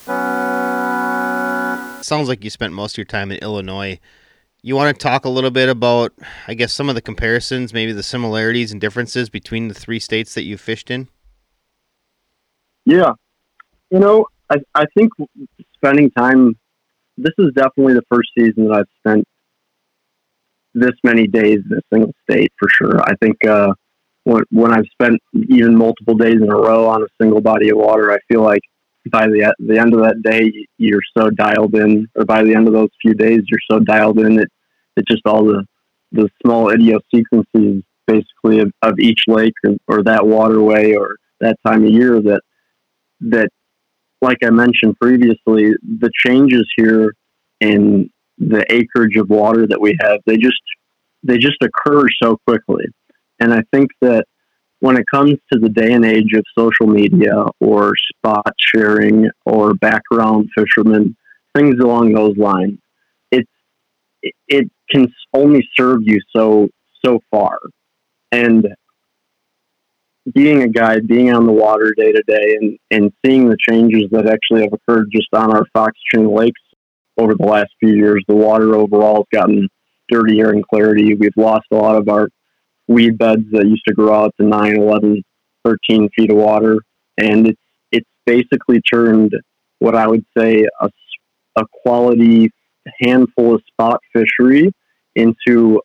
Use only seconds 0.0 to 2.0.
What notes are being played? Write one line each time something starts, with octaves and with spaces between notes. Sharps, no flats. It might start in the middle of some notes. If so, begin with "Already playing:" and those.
F#3 B3 C#4 B4